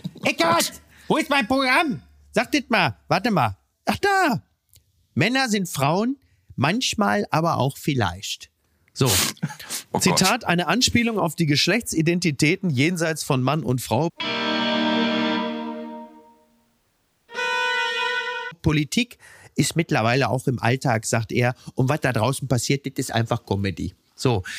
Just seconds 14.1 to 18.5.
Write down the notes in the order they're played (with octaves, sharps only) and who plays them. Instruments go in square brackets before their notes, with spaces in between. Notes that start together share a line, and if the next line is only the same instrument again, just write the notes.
[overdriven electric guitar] G3 E4 [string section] A#3 D#4
[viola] A#4 B4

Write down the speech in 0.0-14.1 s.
Eckart, wo ist mein Programm? Sag das mal. Warte mal. Ach da. Männer sind Frauen, manchmal aber auch vielleicht. So. Oh. Zitat, eine Anspielung auf die Geschlechtsidentitäten jenseits von Mann und Frau.